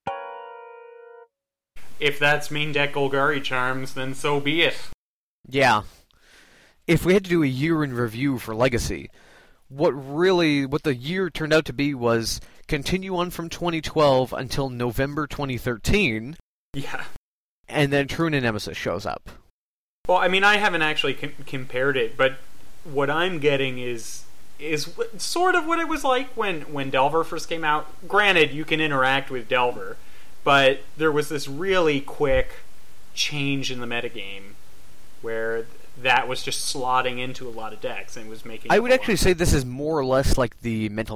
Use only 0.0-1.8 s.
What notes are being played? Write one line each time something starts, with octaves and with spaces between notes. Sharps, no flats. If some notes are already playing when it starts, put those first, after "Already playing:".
A#4 B4 C#5 F5 G5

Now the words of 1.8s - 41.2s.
if that's main deck Golgari charms, then so be it. Yeah. If we had to do a year in review for Legacy, what really what the year turned out to be was continue on from 2012 until November 2013 Yeah. and then True Nemesis shows up. Well, I mean, I haven't actually com- compared it, but what I'm getting is is w- sort of what it was like when when Delver first came out. Granted, you can interact with Delver, but there was this really quick change in the metagame where that was just slotting into a lot of decks and was making. I would lot- actually say this is more or less like the mental